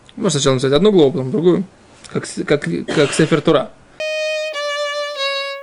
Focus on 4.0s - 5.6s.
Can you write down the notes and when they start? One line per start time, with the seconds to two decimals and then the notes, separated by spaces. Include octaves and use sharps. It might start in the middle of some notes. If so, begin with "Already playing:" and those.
Already playing: D#5
4.54 D5
5.18 C#5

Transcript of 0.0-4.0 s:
Можно сначала написать одну главу, потом другую, как, как, как Сефер Тура.